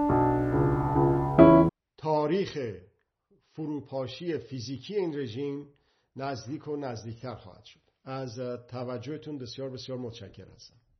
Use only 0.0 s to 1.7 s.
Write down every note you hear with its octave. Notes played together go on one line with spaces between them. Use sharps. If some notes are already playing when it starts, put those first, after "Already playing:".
Already playing: D4
B1
C#2
C#2
E2 C#4 E4